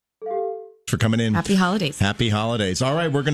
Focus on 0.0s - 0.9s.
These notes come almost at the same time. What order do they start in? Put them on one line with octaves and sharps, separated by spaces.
A4 F5 G4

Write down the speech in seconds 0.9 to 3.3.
for coming in. Happy holidays. Happy holidays. All right, we're going